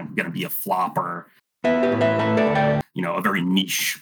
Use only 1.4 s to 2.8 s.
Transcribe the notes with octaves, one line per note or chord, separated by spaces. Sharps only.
B3 B4 E5
G4 B4
A2
B4 E5
A3 B4 E5
A4 D5
D2
D5 G5